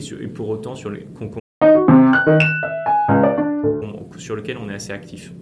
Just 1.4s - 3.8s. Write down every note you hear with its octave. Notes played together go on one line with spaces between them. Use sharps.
D#4
F#4
C3
F#6
D#3
E7
E5
G#5
C#2
D5
D4
D2